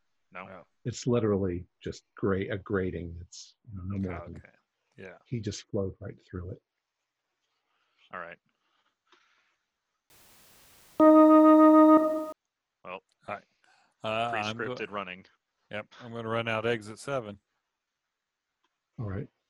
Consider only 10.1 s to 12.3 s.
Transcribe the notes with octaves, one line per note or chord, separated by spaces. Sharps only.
D#4